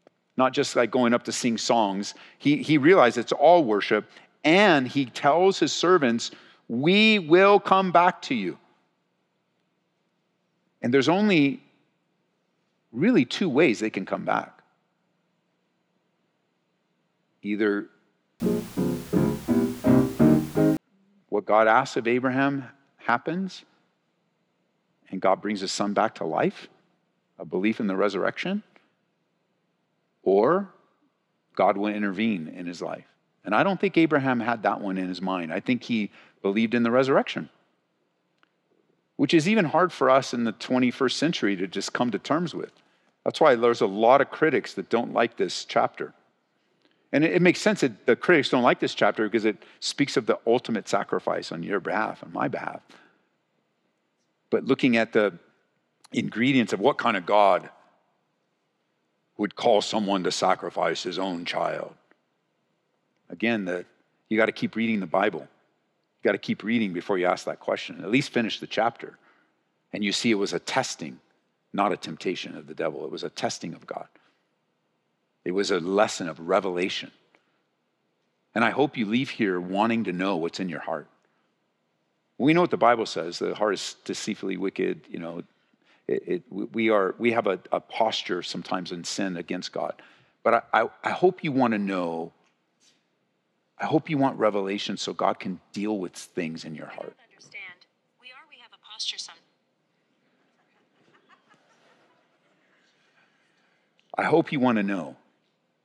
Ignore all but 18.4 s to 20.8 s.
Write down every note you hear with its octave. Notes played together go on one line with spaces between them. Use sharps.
A#2 F3 G#3
E2 C#3 F3
D2 C#3 F3 G#3
A#2 G3 B3 E4
C2 A#2 G3 C4 D#4
D#2 D3 F#3 A#3 D#4
D#3 G#3 C4 D#4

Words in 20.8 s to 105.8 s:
what God asks of Abraham happens, and God brings his son back to life, a belief in the resurrection, or God will intervene in his life. And I don't think Abraham had that one in his mind. I think he believed in the resurrection, which is even hard for us in the 21st century to just come to terms with. That's why there's a lot of critics that don't like this chapter. And it, makes sense that the critics don't like this chapter because it speaks of the ultimate sacrifice on your behalf, on my behalf. But looking at the ingredients of what kind of God would call someone to sacrifice his own child. Again, the, you got to keep reading the Bible. You got to keep reading before you ask that question. At least finish the chapter. And you see it was a testing, not a temptation of the devil. It was a testing of God. It was a lesson of revelation. And I hope you leave here wanting to know what's in your heart. We know what the Bible says the heart is deceitfully wicked. You know, it, it, we, are, we have a, a, posture sometimes in sin against God. But I, I, I hope you want to know, I hope you want revelation so God can deal with things in your heart. understand. We are, we have a posture sometimes. I hope you want to know